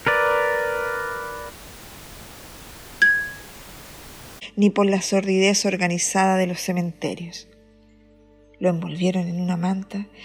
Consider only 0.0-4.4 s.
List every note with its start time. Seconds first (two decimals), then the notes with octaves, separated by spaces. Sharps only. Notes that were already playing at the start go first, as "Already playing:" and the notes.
0.07 A#4 B4 D5
3.02 G#6